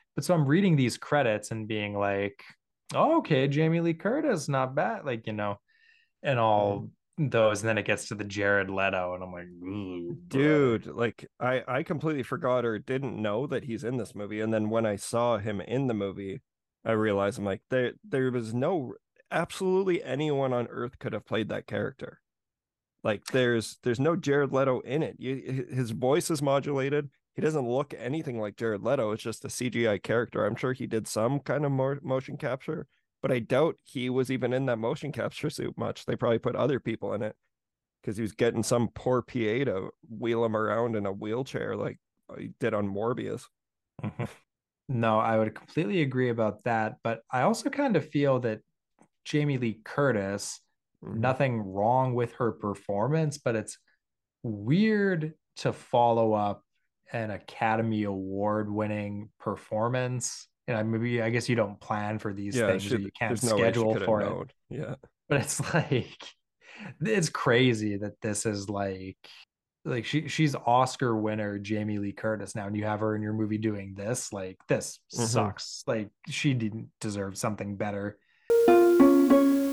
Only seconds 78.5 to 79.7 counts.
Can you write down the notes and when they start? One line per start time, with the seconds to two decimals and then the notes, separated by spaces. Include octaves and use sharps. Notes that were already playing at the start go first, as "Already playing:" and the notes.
Already playing: A#4
78.68 F4
79.00 C#4
79.30 C#4 C#5